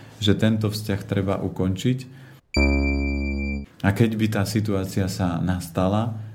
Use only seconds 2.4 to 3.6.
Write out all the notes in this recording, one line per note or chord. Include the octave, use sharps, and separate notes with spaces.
C#2 D7